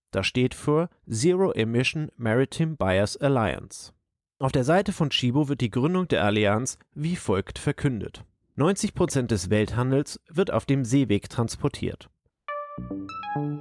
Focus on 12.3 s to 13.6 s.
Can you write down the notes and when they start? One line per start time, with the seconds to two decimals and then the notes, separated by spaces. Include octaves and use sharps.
12.48 D5
12.78 B1
12.91 G2
13.09 E6
13.23 G#5
13.36 D3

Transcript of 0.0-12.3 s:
Das steht für Zero Emission Maritime Buyers Alliance. Auf der Seite von Chibo wird die Gründung der Allianz wie folgt verkündet. 90 Prozent des Welthandels wird auf dem Seeweg transportiert.